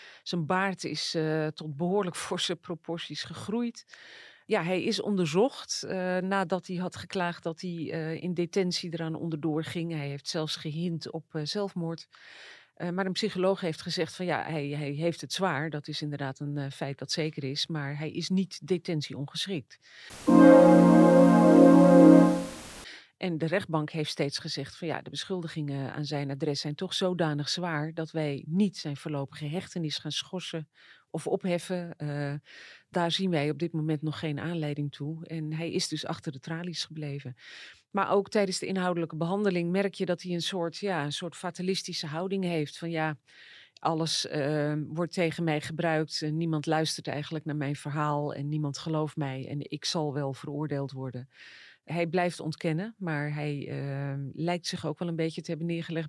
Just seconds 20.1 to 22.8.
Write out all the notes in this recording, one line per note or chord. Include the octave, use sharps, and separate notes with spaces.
F3 A#3 C#4 D#4 C5